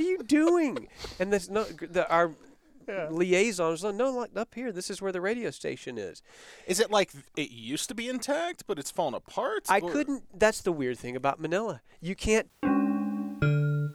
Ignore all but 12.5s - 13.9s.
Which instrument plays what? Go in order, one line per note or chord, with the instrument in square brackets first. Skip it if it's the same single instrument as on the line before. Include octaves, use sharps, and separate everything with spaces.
[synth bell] G#3 C#4 D4
[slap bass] D3 [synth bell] F6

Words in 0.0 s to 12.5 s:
you doing?" And this no the, our liaison was like, "No, like up here. This is where the radio station is." Is it like it used to be intact, but it's fallen apart? I Or- couldn't. That's the weird thing about Manila. You can't